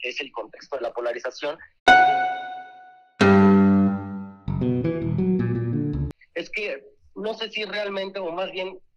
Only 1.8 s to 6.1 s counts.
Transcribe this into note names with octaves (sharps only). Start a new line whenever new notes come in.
F#5
G2
F#1
B2
E3
D#1
F#3
A#2
A#2
D3
C#2